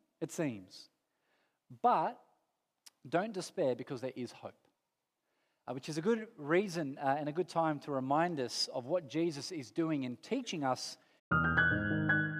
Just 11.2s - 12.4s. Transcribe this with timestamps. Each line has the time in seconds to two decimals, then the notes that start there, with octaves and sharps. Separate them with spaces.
11.31 E2 D#6 F6
11.44 F6 G6
11.51 B2
11.57 F#6 G#6
11.71 G#2
11.90 D#3
12.09 D#3 F#6 G#6